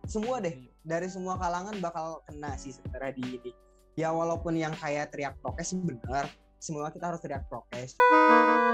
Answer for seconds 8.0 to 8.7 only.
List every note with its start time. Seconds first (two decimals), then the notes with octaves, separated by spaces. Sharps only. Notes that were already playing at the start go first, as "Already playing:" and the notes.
Already playing: B4
8.11 D#4
8.29 A#3
8.47 A#3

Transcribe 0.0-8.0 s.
semua deh. Dari semua kalangan bakal kena sih sebenarnya di ini. Ya walaupun yang kayak teriak prokes bener semua kita harus teriak prokes